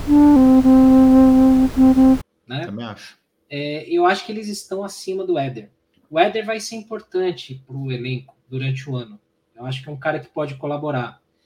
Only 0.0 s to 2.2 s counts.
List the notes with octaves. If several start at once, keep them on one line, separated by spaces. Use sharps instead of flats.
D4
C4
C4
C4
C4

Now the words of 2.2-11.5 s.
Né? Também acho. É, eu acho que eles estão acima do Éder. O Éder vai ser importante para o elenco durante o ano. Eu acho que é um cara que pode colaborar.